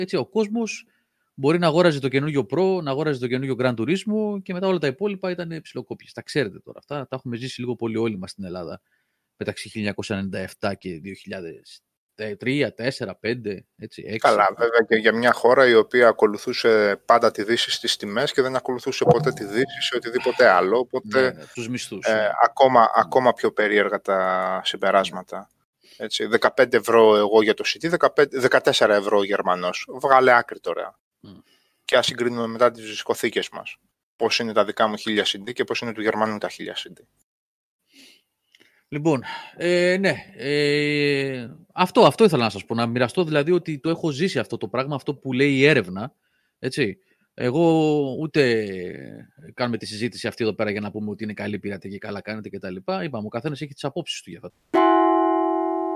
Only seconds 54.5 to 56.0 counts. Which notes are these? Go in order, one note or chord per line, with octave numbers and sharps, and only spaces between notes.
E4 F#4 E5 F#5 G#5 C6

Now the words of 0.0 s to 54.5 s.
Έτσι, ο κόσμος μπορεί να αγόραζε το καινούργιο Pro, να αγόραζε το καινούργιο Grand Turismo και μετά όλα τα υπόλοιπα ήταν ψηλοκόπιες. Τα ξέρετε τώρα αυτά, τα έχουμε ζήσει λίγο πολύ όλοι μας στην Ελλάδα μεταξύ 1997 και 2003, 4, 5, έτσι, 6. Καλά, βέβαια και για μια χώρα η οποία ακολουθούσε πάντα τη Δύση στις τιμές και δεν ακολουθούσε ποτέ τη Δύση σε οτιδήποτε άλλο, οπότε ναι, ναι, τους μισθούς, ε, ναι. ακόμα, ακόμα πιο περίεργα τα συμπεράσματα. Έτσι, 15 ευρώ εγώ για το CD, 15, 14 ευρώ ο Γερμανός. Βγάλε άκρη τώρα. Mm. Και ας συγκρίνουμε μετά τις δισκοθήκες μας. Πώς είναι τα δικά μου 1000 CD και πώς είναι του Γερμανού τα 1000 CD. Λοιπόν, ε, ναι, ε, αυτό, αυτό ήθελα να σας πω, να μοιραστώ δηλαδή ότι το έχω ζήσει αυτό το πράγμα, αυτό που λέει η έρευνα, έτσι. Εγώ ούτε κάνουμε τη συζήτηση αυτή εδώ πέρα για να πούμε ότι είναι καλή πειρατή και καλά κάνετε κτλ. Είπαμε, ο καθένας έχει τις απόψεις του για αυτά